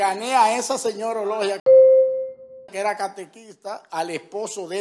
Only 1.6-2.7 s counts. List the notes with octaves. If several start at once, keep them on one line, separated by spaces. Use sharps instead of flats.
C5